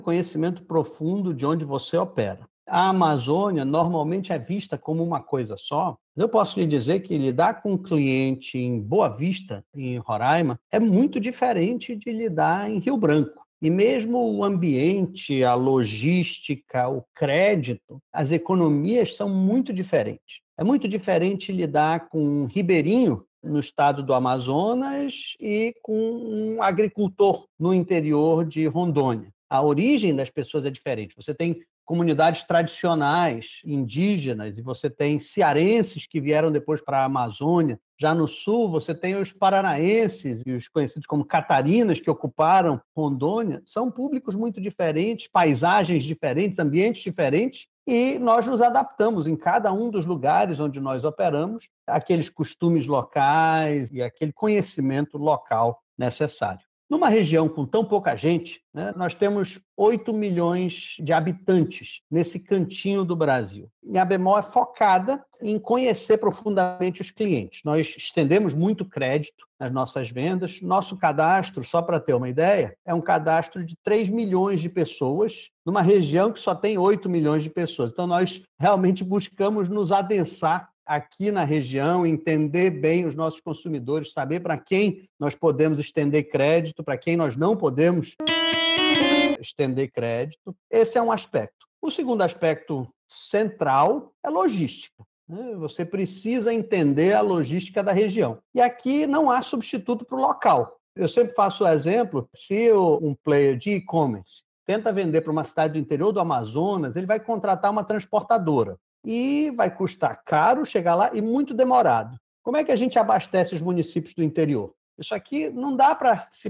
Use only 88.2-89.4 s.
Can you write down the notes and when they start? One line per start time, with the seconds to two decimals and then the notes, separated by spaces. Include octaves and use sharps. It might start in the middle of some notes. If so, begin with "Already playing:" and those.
Already playing: D#4
88.29 E4
88.54 E4
88.77 D#4 F#4
88.89 D4
88.95 E4
89.00 C#4 F4
89.11 D4